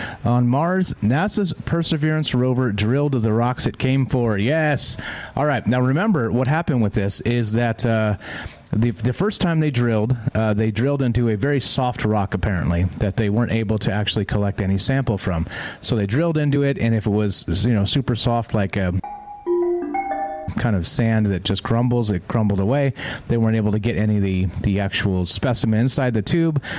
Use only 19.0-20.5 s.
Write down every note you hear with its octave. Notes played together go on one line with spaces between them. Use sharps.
G#5
F4
F5
D4
G5
D#5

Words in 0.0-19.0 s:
On Mars, NASA's Perseverance rover drilled the rocks it came for. Yes. All right. Now remember, what happened with this is that. Uh, the, the first time they drilled, uh, they drilled into a very soft rock, apparently, that they weren't able to actually collect any sample from. So they drilled into it, and if it was, you know, super soft, like a